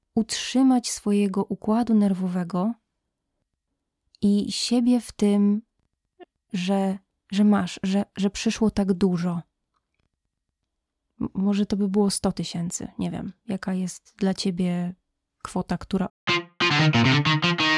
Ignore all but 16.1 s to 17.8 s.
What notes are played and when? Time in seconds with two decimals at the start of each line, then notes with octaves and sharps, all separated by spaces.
16.30 F3
16.62 F3
16.71 D3
16.79 D#3
16.94 A#2
17.05 C3
17.11 D3
17.26 D#3
17.44 F3
17.60 D#3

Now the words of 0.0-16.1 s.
utrzymać swojego układu nerwowego i siebie w tym, że, że masz, że, że przyszło tak dużo może to by było 100 tysięcy. Nie wiem, jaka jest dla ciebie kwota, która